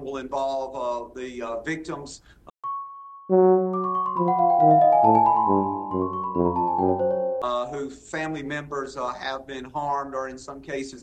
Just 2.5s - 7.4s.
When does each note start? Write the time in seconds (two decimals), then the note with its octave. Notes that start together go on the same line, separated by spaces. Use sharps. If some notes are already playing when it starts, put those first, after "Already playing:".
2.64 C#6
3.30 F#3
3.73 D6
3.84 C#6
3.95 C#6
4.06 C6
4.16 F3 B5
4.28 F#5
4.39 F5
4.50 G5
4.60 D#3 F5
4.71 E5
4.81 D#5
4.92 G#5
5.03 A2 A5
5.15 G#5
5.26 B5
5.36 C6
5.47 G2
5.91 F#2 C6
6.01 C#6
6.13 C#6
6.24 B5
6.35 F2 B5
6.45 A#5
6.56 A5
6.68 G#5
6.78 F#2 G5
6.89 C#5
7.00 C5
7.11 C#5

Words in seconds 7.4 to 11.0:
whose family members have been harmed or, in some cases,